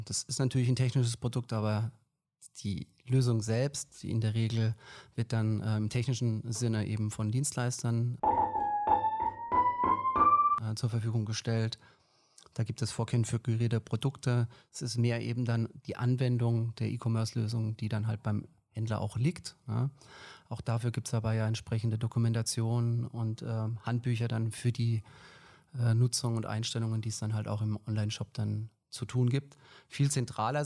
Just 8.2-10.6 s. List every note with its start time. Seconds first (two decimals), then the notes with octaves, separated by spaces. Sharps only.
8.23 A5
8.31 A#5
8.38 A5
8.55 G#5
8.87 A5
9.20 A#5
9.52 B5
9.84 C6
10.16 D6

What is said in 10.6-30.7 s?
äh, zur Verfügung gestellt. Da gibt es vorkonfigurierte Produkte. Es ist mehr eben dann die Anwendung der E-Commerce-Lösung, die dann halt beim Händler auch liegt. Ja. Auch dafür gibt es aber ja entsprechende Dokumentationen und äh, Handbücher dann für die äh, Nutzung und Einstellungen, die es dann halt auch im Online-Shop dann zu tun gibt. Viel zentraler